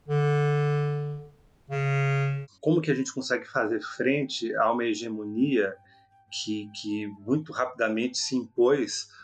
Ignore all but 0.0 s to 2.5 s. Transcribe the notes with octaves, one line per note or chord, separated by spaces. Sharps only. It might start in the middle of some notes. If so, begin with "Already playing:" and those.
D3
C#3